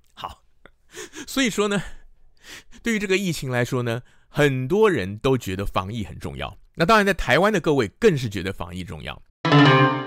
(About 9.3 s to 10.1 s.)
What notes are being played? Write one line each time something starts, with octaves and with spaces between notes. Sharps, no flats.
E3
D3
C#3
C3